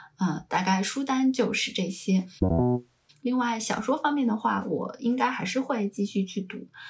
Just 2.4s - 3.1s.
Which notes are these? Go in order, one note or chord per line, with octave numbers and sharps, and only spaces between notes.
F#2
E2
B2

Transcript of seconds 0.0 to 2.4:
呃，大概书单就是这些。